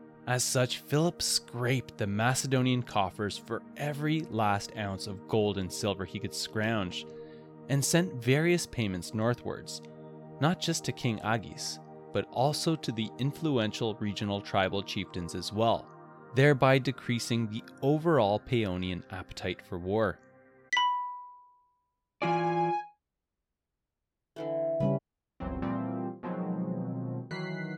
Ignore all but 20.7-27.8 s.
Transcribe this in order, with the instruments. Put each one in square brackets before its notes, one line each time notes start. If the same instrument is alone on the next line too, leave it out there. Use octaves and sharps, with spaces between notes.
[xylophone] B5 B6
[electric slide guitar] E3 F4 D5 [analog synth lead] G#5
[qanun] D3 E3 A3
[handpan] C#3 G3 C#4 [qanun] B4
[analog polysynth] G1 C#2 E3 F#3 C4
A#2 E3 F3 G3 C4
B2 D#3 F3 F#3 G#3 C4
D#3 E3 F#3 F#6 B6 C7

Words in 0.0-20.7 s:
As such, Philip scraped the Macedonian coffers for every last ounce of gold and silver he could scrounge, and sent various payments northwards, not just to King Agis, but also to the influential regional tribal chieftains as well, thereby decreasing the overall Paeonian appetite for war.